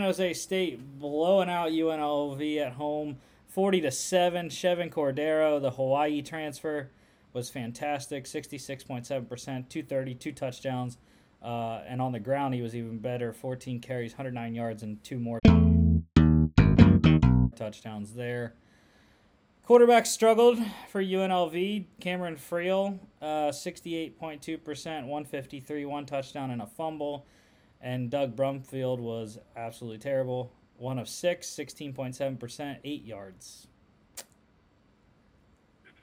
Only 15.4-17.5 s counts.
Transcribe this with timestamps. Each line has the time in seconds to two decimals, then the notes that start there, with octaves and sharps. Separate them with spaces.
15.45 E2 A3
16.16 D#2
16.57 G#1 F#2
16.78 C#2 F#2 F3 A#3
17.04 D#2 D#3
17.22 B1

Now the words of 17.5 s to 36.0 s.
touchdowns there. Quarterback struggled for UNLV. Cameron Friel, uh, 68.2%, 153, one touchdown, and a fumble. And Doug Brumfield was absolutely terrible. One of six, 16.7%, eight yards.